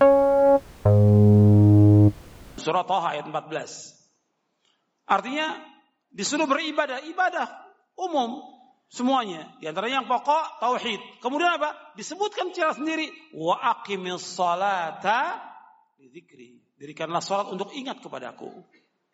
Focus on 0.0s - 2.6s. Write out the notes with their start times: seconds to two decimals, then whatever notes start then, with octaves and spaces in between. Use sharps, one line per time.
0.01 C#4
0.85 G#2